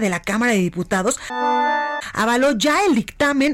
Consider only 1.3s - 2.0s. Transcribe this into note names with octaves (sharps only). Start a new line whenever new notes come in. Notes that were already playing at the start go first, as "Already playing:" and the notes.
Already playing: B3 A5
D4
D#4